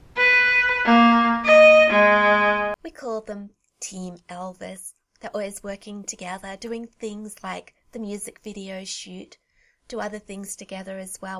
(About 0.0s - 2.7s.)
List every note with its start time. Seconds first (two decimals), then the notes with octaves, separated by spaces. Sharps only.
0.17 B4
0.85 A#3
1.45 D#5
1.90 G#3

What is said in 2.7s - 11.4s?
We call them Team Elvis. They're always working together, doing things like the music video shoot, do other things together as well.